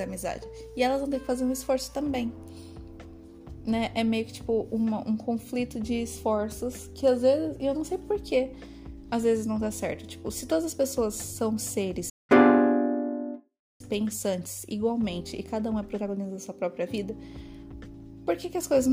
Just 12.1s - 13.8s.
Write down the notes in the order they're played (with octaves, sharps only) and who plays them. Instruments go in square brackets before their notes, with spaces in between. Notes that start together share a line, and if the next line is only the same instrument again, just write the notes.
[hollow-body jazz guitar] B3 C4 D4 F4 G4 G#4